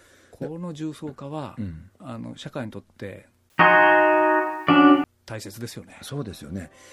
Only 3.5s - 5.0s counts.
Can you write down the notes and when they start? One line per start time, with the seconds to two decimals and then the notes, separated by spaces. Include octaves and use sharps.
3.59 D#4 F#4 D#5 G#5 C6
4.68 C#4 D4 F#4 D5